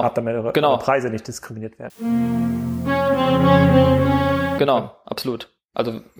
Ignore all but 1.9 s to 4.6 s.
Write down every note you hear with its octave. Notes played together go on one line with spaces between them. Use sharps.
F2 C3 F3 A#3
C#4
F2 C#3 F3 C4
C#4
C4
C#4